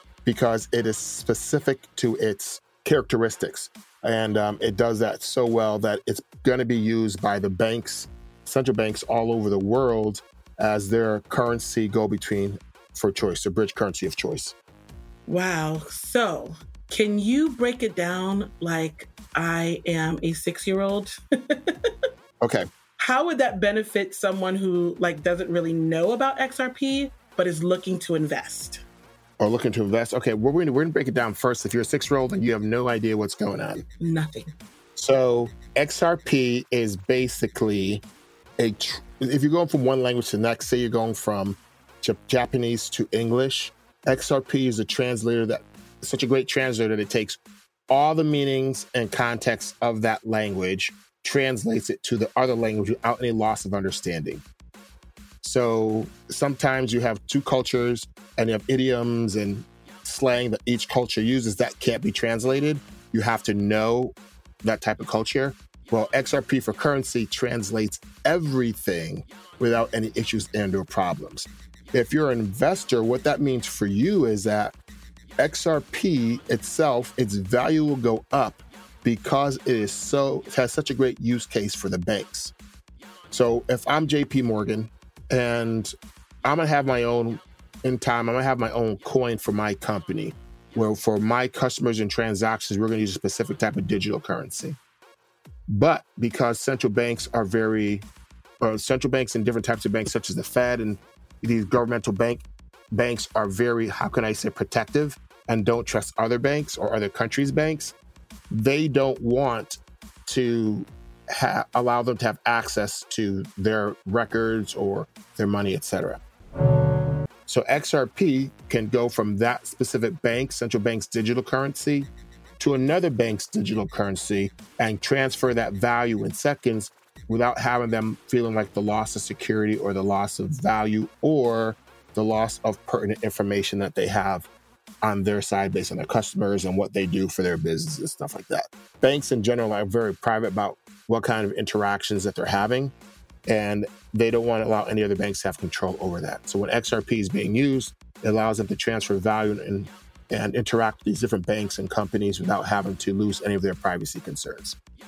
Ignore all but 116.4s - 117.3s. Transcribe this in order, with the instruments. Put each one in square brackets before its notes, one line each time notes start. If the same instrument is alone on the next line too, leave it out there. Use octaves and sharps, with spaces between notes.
[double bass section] D#2 B2 D3 F#3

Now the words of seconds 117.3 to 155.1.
So XRP can go from that specific bank, central bank's digital currency, to another bank's digital currency and transfer that value in seconds without having them feeling like the loss of security or the loss of value or the loss of pertinent information that they have on their side based on their customers and what they do for their business and stuff like that. Banks in general are very private about what kind of interactions that they're having, and they don't want to allow any other banks to have control over that. So when XRP is being used, it allows them to transfer value and, and interact with these different banks and companies without having to lose any of their privacy concerns.